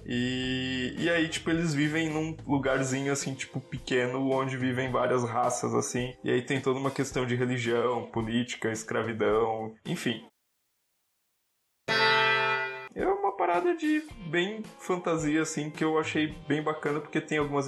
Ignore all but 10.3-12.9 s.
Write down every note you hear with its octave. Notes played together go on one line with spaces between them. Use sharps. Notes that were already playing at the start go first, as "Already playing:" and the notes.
C3 A3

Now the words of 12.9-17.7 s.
É uma parada de bem fantasia, assim, que eu achei bem bacana, porque tem algumas